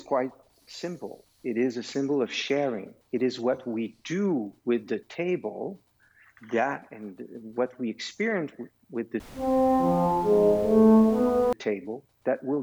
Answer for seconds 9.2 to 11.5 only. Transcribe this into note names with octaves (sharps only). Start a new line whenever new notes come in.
C4
F3
G#2
A3
B3